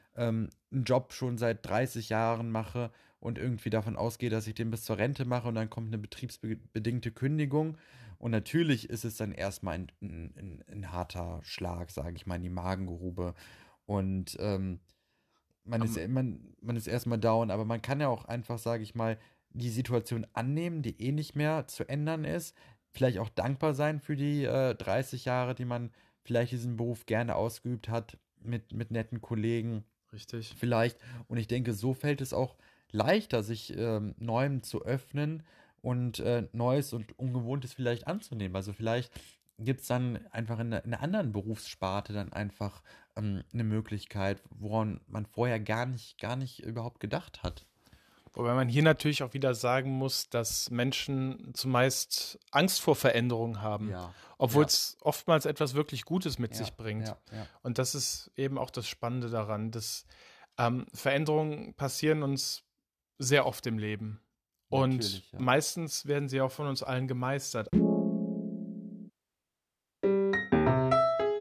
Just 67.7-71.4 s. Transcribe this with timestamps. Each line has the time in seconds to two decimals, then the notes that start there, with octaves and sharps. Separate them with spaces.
67.73 F3 G#3 A3 C#4
70.03 G3
70.33 A#6
70.52 D#2
70.66 C3
70.91 E5
71.19 G#4